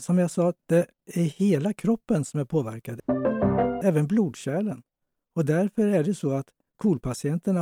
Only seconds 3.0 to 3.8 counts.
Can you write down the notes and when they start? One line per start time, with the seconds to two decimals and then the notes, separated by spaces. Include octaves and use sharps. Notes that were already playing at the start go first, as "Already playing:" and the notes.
3.08 C3 D5
3.25 A3 C5
3.42 C2 D5
3.58 B3 F5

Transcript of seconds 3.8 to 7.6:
även blodkärlen. Och därför är det så att KOL-patienterna